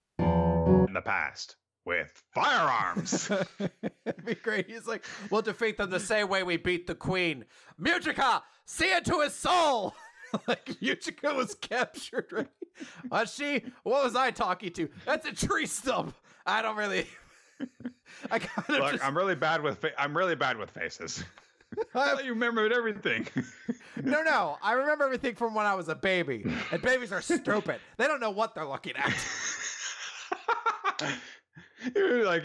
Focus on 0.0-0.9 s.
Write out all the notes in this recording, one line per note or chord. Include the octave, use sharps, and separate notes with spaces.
E2 F3
C#3 F#3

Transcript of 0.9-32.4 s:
in the past with firearms. It'd be great. He's like, we'll defeat them the same way we beat the queen. Mujika, see into his soul. like Mujika was captured, right? Was she? What was I talking to? That's a tree stump. I don't really. I kind of Look, just. I'm really bad with fa- I'm really bad with faces. I thought you remembered everything. No, no. I remember everything from when I was a baby. And babies are stupid. They don't know what they're looking at. You're like